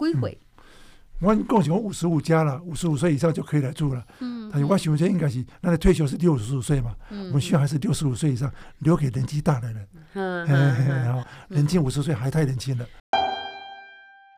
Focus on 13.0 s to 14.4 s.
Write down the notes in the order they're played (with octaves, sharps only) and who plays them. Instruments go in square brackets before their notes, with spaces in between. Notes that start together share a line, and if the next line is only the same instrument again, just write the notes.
[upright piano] G5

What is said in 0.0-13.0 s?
几岁？我共享五十五加了，五十五岁以上就可以来住了。嗯，但是我想这应该是，那个退休是六十五岁嘛，嗯，我们需要还是六十五岁以上留给年纪大的人。嗯，然后年轻五十岁还太年轻了。